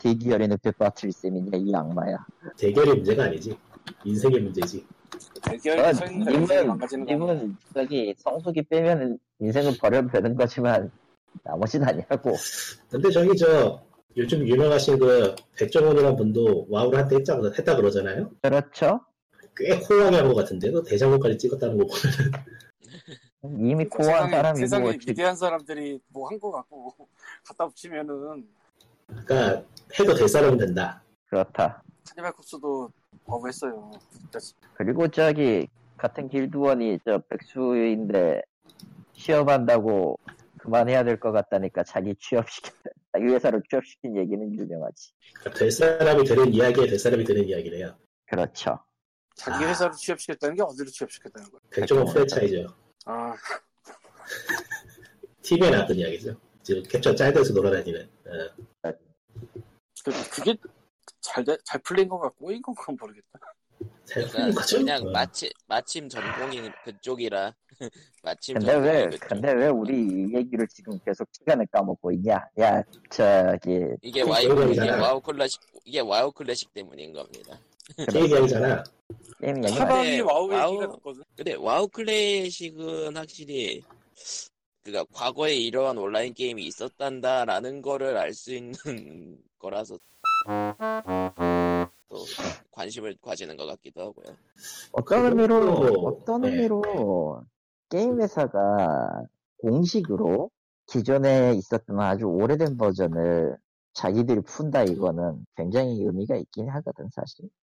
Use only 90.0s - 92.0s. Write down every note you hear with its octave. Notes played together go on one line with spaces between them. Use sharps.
E6
G#2
A3
F#2
F2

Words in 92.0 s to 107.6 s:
또 관심을 가지는 것 같기도 하고요. 어떤 의미로 어떤 네. 의미로 게임 회사가 공식으로 기존에 있었던 아주 오래된 버전을 자기들이 푼다 이거는 굉장히 의미가 있긴 하거든 사실.